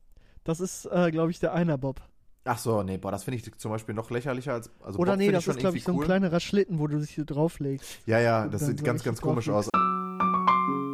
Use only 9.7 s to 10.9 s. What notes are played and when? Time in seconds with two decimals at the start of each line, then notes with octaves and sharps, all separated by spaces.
9.74 F#3 D6 E6
10.20 F#3 D6
10.34 C#6
10.47 C6 D6
10.68 C#3